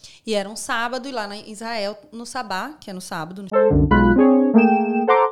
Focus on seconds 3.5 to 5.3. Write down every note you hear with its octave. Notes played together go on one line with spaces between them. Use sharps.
G#3 A4 C5
C2 F#2 D3
B1 G#3 F4 B5 F#6
C4 D4 G#4 C#5
A3 A#3 G#4 G5 E7
A4 C5 F#5 A#5 C6 D6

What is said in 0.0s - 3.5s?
E era um sábado, e lá em Israel, no Sabá, que é no sábado, no